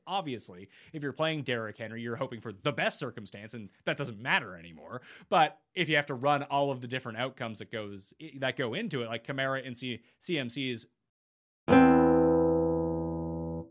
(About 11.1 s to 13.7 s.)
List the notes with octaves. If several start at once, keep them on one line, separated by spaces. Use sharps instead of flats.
E2 B3 C4